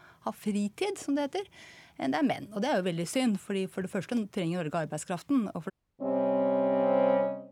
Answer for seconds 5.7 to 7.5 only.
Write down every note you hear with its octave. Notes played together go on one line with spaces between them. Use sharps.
C3 G3 C4 C#4 C#5 D#5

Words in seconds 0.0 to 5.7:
ha fritid, som det heter enn det er menn. Og det er jo veldig synd, fordi for det første trenger Norge arbeidskraften, og for